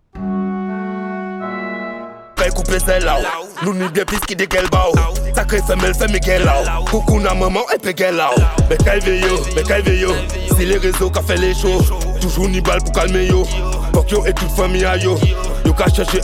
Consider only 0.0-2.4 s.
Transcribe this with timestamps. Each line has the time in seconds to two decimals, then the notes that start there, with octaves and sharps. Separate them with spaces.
0.15 F#2 G3 F#4
0.68 A3
1.41 A#2 G#3 E5